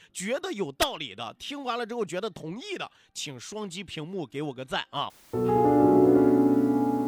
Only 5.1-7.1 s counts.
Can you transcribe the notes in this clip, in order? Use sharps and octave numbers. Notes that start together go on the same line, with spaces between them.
B2 F#3 A4
G#4
F4
D4
B2 F#3 C#4
A3
B3
C#4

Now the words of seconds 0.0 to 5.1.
觉得有道理的，听完了之后觉得同意的，请双击屏幕给我个赞啊！